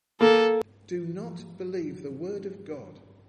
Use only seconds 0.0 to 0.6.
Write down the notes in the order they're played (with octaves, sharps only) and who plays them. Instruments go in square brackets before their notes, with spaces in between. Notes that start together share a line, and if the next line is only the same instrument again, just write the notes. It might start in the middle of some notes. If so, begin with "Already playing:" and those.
[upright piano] A#3 [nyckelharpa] A4